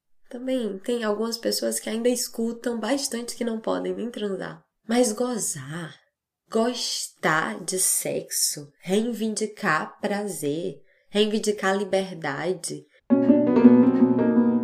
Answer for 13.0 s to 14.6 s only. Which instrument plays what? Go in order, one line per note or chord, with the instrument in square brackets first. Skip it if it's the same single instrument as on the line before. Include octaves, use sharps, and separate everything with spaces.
[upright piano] B2 [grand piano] C#4
[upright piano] B2 [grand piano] D4
[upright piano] F#3 [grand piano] B3
[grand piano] A#3
[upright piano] B2 [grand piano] B3
[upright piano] F#3 [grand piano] C4
[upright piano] B2
[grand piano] A#3 [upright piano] D#4
[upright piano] B3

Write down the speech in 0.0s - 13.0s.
Também tem algumas pessoas que ainda escutam bastante que não podem nem transar. Mas gozar, gostar de sexo, reivindicar prazer, reivindicar liberdade,